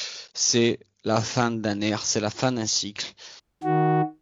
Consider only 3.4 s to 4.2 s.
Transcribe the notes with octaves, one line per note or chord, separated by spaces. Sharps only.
D#3 F#4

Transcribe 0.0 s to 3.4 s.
C'est la fin d'un ère, c'est la fin d'un cycle.